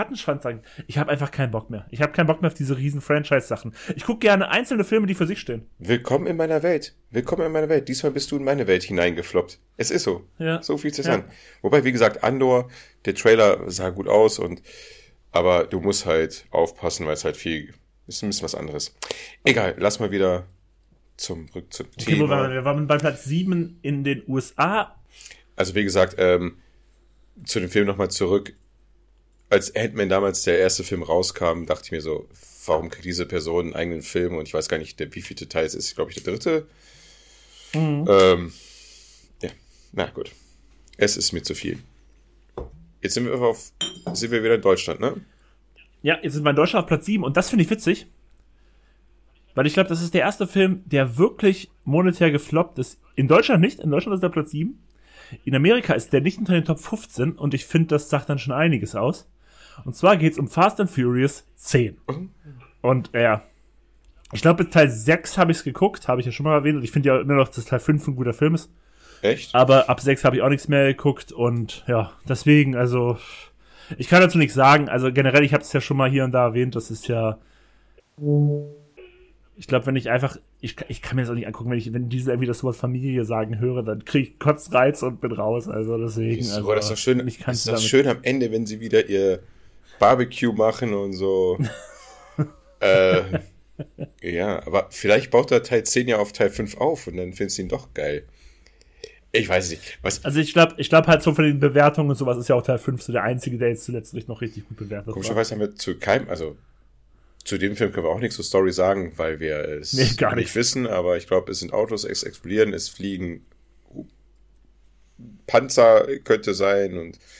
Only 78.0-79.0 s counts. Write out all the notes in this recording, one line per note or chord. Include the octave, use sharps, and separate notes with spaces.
D3